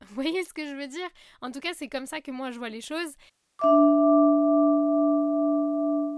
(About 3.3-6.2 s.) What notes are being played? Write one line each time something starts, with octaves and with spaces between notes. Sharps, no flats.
D4 E5 D6